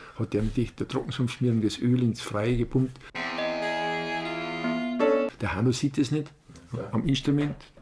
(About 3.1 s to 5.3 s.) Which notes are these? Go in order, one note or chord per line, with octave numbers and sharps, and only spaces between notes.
E2 C4
D#5
G#4
F4
B3
C#4 D4 A4